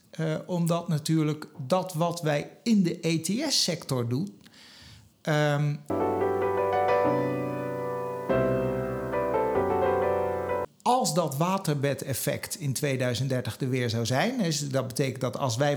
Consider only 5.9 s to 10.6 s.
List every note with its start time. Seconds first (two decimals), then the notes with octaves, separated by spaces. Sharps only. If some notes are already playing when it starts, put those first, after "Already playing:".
Already playing: G2 F#3 B3 D4 E4 G4
6.00 F#4 A4
6.21 G4 B4
6.41 G4 B4
6.57 B4 D5
6.73 D5 F#5
6.88 B4 D5
7.04 C3 F#3 B3 D4
8.29 C2 B2 G3 C5 E5
9.13 B4 D5
9.34 A4 C5
9.55 F#2 F#3 B3 G4 B4
9.70 F#4 A4
9.82 C5
9.86 G4 B4
10.02 B4 D5
10.49 B4 D5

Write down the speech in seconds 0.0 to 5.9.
eh, omdat natuurlijk dat wat wij in de ETS-sector doen. ehm,